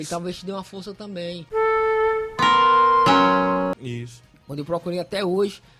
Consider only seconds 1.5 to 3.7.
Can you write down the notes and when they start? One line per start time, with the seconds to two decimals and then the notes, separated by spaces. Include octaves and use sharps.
1.52 A4
2.39 B3 A#4 C6
3.06 F#3 C#4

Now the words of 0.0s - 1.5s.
Ele talvez te dê uma força também.